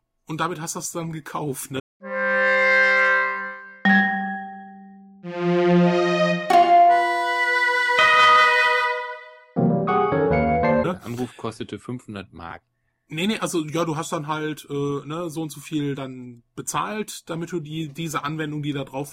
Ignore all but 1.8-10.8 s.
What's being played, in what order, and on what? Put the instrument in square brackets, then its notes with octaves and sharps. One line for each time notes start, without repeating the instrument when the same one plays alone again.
[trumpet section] G3 C5
[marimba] G3 G#6
[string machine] F3
D#5
[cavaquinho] F4 F#4
[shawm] B4
[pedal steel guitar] D#5
[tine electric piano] C3 E3 F#3 G3 A#3 C4
G3
G4 G#4 F#5 C#6 D#6
D#3 F3 C#4 A4 A#4 C#5
D#2 B4 F5 C#7
D#2 C5 D5 A5 C7